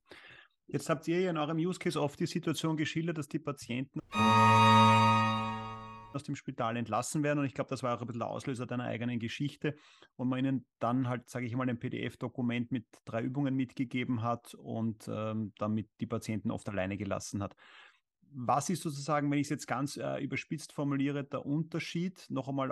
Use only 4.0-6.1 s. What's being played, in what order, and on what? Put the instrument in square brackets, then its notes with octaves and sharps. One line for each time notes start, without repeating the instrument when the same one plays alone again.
[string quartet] A2 C#5 A#5 D#6